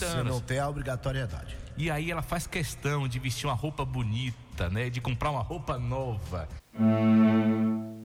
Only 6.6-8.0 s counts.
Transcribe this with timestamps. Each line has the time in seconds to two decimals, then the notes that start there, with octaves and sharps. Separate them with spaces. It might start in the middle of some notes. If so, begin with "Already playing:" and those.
6.76 A2 A3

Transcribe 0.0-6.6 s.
anos. não tem a obrigatoriedade. E aí ela faz questão de vestir uma roupa bonita, né? De comprar uma roupa nova,